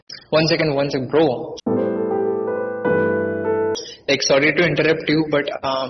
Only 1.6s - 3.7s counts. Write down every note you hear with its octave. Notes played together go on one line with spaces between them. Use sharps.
A2 G3 B3 A4
C5
B4
A4
G4
A4
B4
C5
G2 E3 A3 B4
A4